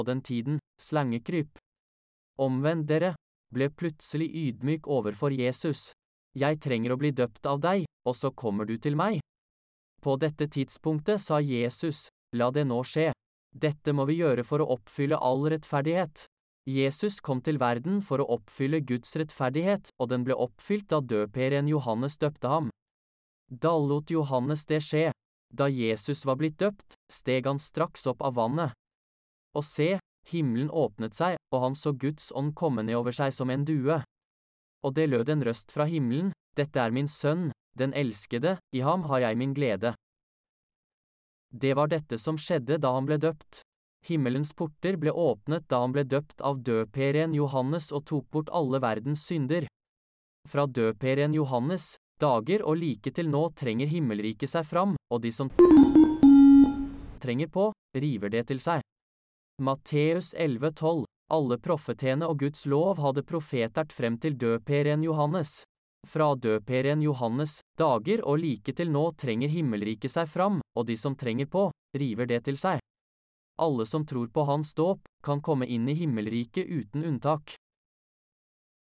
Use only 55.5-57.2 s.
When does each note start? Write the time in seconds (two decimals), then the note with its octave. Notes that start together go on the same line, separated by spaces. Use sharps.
55.59 F4
55.71 D#4
55.77 C#4
55.95 D#4
56.23 C#4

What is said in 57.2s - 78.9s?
trenger på, river det til seg. Matteus 11,12 Alle profetene og Guds lov hadde profetert frem til døperen Johannes. Fra døperen Johannes, dager og like til nå trenger himmelriket seg fram, og de som trenger på, river det til seg. Alle som tror på hans dåp, kan komme inn i himmelriket uten unntak.